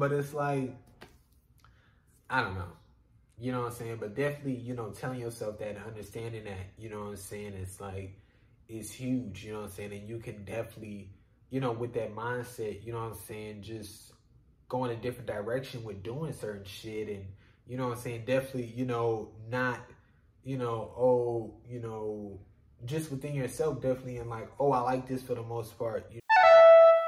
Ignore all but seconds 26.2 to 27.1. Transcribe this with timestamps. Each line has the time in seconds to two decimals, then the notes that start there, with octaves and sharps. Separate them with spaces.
26.29 A5
26.36 F#5
26.43 E5